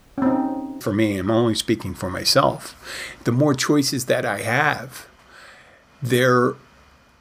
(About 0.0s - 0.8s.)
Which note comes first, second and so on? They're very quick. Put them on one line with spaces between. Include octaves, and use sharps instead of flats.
C#4 C4 D#4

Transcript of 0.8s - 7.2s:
for me, I'm only speaking for myself, the more choices that I have, there